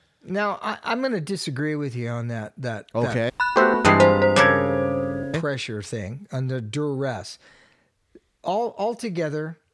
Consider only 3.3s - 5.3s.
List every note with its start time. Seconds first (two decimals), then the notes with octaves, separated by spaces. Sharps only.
3.40 B5 F#6
3.56 A3 B3 F#4 G4 C5 E5
3.85 G2 E3 G#3 C4 G#4 A5 D#6 C7
4.00 F4 C5
4.22 C5
4.36 C#3 A4 A#4 D6 G#6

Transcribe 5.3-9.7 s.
that pressure thing on the duress. All altogether,